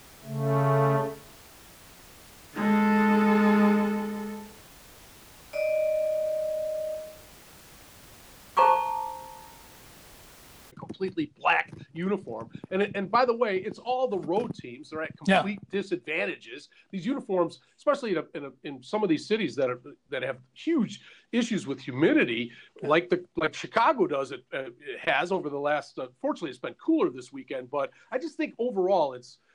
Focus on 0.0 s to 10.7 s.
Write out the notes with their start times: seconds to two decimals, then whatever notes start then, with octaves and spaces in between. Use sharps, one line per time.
0.24 C#3 A3
2.56 G#3 A4
5.53 D5 D#5
8.57 C5 A5 A#5 C#6 D6